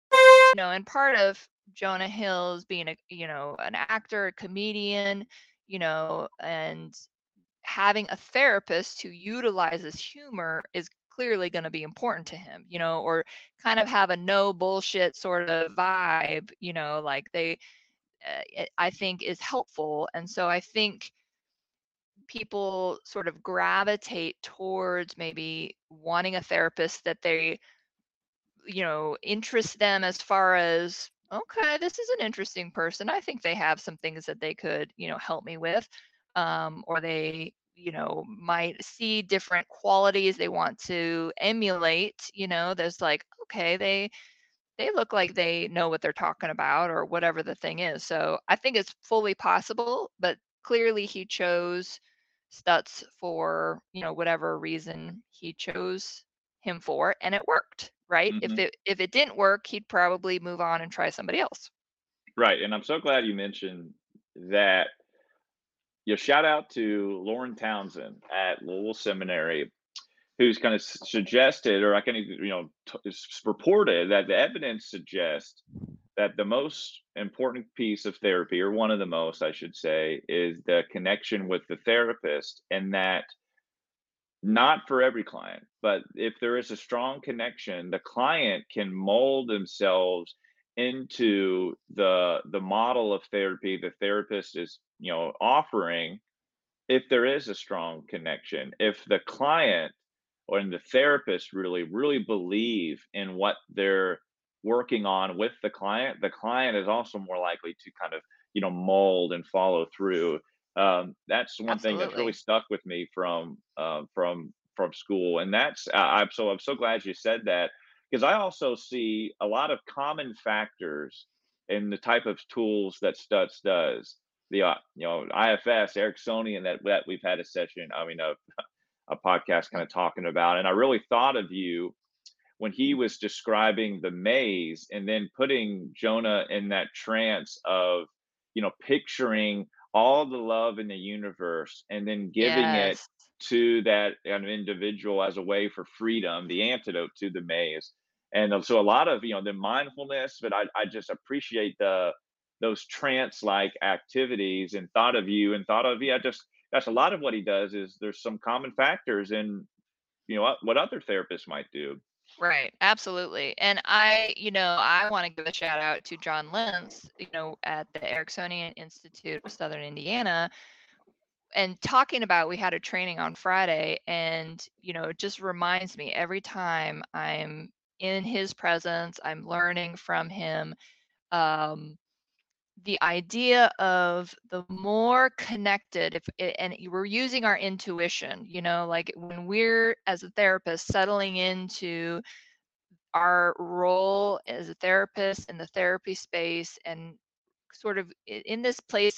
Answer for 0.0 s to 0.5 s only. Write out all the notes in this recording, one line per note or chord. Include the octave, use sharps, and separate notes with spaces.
C5